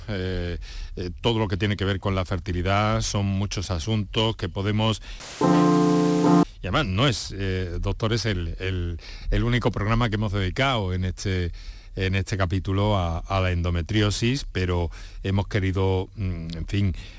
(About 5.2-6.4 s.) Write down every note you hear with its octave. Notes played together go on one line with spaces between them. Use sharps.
D3 F3 C4
D3 F3 C4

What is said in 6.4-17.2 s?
Y además no es, eh, doctor, es el, único programa que hemos dedicado en este en este capítulo a, la endometriosis, pero hemos querido, mm, en fin,